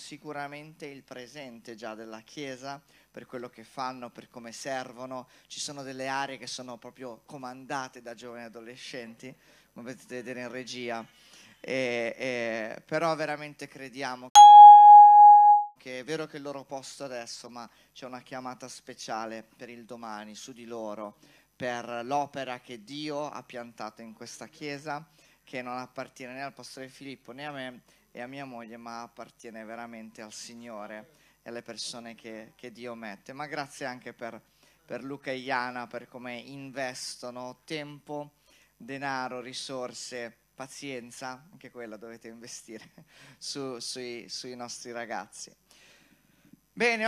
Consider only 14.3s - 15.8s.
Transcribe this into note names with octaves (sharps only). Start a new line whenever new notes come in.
G#5